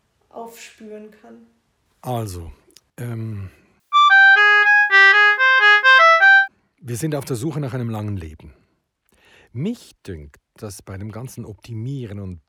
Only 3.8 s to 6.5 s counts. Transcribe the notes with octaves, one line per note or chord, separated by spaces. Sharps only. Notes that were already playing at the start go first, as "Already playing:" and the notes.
D6
G5
G#4
G#5
G4
G#4
C5
G#4
C5
E5
G5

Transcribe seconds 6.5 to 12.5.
wir sind auf der Suche nach einem langen Leben. Mich dünkt, dass bei dem ganzen Optimieren und